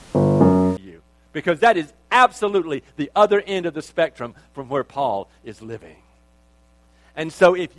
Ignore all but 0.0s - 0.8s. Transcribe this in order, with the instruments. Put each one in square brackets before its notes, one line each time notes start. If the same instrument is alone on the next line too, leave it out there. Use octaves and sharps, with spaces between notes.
[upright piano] G1
F#2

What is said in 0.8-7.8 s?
you. Because that is absolutely the other end of the spectrum from where Paul is living. And so, if